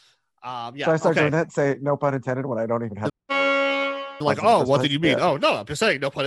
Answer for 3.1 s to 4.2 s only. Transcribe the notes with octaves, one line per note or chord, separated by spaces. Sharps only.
C#4